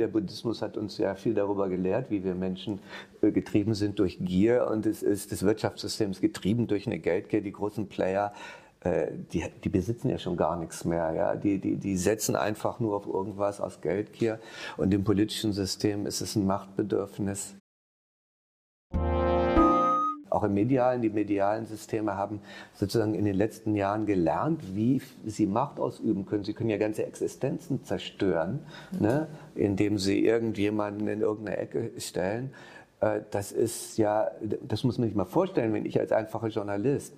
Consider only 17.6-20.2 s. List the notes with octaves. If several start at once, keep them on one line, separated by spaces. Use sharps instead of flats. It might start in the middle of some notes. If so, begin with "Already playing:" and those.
D#2 A#2 F3 C4
D4 E4 D#6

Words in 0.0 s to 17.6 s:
Der Buddhismus hat uns ja viel darüber gelehrt, wie wir Menschen äh, getrieben sind durch Gier. Und es ist das Wirtschaftssystem ist getrieben durch eine Geldgier. Die großen Player die, die besitzen ja schon gar nichts mehr. Ja? Die, die, die setzen einfach nur auf irgendwas aus Geldgier. Und im politischen System ist es ein Machtbedürfnis.